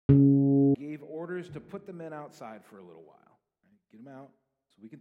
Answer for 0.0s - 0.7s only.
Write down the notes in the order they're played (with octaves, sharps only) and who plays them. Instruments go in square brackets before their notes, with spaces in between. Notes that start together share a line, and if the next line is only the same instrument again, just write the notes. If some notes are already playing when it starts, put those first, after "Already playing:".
[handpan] C#3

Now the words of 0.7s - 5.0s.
gave orders to put the men outside for a little while. Right? Get them out so we can